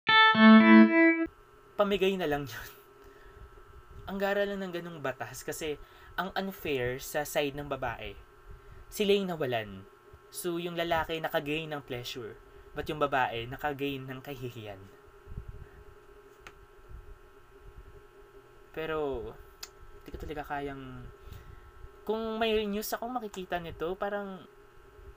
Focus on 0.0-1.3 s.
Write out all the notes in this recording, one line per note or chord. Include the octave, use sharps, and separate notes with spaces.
A4
A3
E4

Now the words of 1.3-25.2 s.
pamigay na lang yun ang gara lang ng ganung batas kasi ang unfair sa side ng babae sila yung nawalan. So, yung lalaki nakagain ng pleasure, but yung babae nakagain ng kahihiyan. Pero, hindi ko talaga kayang... Kung may news akong makikita nito, parang